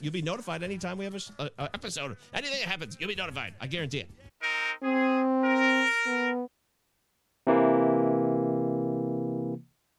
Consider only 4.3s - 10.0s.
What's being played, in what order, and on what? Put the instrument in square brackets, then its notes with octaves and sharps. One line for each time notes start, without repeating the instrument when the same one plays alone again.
[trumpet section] C4 D#4 A#4
[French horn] C4 [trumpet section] G#4
[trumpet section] A#4
[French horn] B3
[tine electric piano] C3 E3 A#3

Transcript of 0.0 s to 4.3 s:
You'll be notified anytime we have a, s- a- a episode. Anything that happens, you'll be notified. I guarantee it.